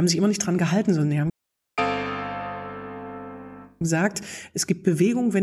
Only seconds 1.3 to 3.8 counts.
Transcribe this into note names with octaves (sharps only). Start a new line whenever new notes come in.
G1 C4 A4 F5 D#6 D7